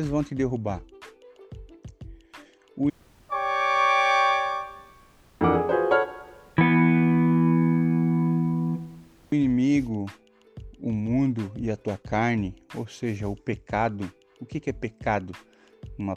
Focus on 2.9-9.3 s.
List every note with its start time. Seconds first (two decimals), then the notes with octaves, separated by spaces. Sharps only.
3.32 G4 C#5 D5 G5 C#6 D6
5.41 F2 E3 D4 A#4 F#5 D6
5.53 G#4
5.69 F4 F#4 G#4 B4 C5
5.91 A4 C#5 F#5 B5 F6
6.58 E3 B3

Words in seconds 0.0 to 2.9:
eles vão te derrubar? O